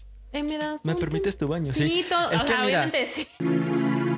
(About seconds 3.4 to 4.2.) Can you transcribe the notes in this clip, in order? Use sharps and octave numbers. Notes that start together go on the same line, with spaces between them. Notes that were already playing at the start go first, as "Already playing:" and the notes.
Already playing: C#3 E3 A3 C#4 F4
B5